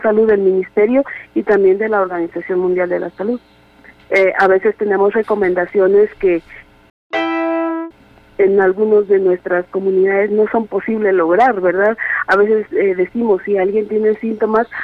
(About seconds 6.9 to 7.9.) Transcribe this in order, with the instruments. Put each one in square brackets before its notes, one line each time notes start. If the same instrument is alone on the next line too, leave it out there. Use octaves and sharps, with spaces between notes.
[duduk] E4 [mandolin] E5 G5